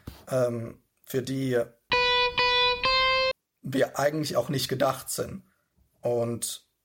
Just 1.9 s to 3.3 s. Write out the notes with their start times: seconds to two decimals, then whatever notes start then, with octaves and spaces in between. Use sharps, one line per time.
1.93 B4
2.39 B4
2.85 C5